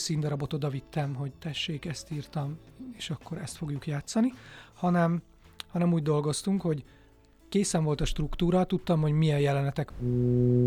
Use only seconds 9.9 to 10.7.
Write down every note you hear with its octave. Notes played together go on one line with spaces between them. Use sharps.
B2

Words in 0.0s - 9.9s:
színdarabot oda vittem, hogy tessék, ezt írtam, és akkor ezt fogjuk játszani, hanem, hanem úgy dolgoztunk, hogy készen volt a struktúra, tudtam, hogy milyen jelenetek